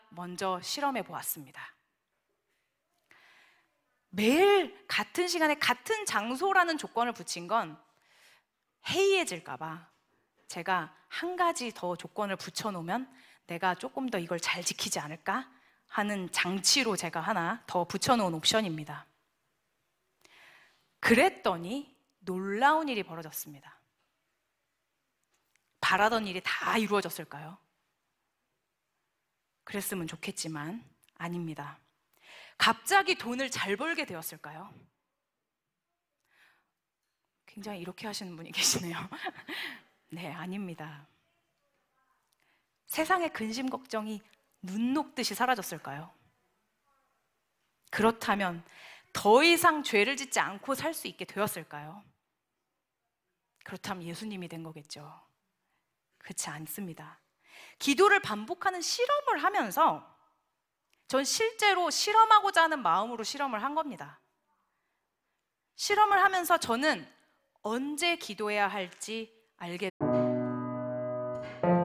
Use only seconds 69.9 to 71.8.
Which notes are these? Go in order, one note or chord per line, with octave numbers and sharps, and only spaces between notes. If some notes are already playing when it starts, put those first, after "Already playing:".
B2 D3
F3